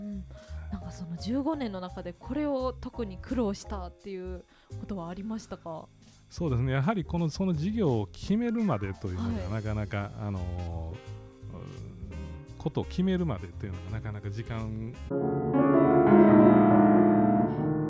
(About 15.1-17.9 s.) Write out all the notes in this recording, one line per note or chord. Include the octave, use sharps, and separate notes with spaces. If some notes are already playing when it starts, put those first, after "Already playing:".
Already playing: C#3 F3
D2
D2
C#4
D4
C#3
E4
D2
F4
G#2 F4
E4
A#1 D#4
E4
F3
G#2 D4
F3
A#1
D2
D#3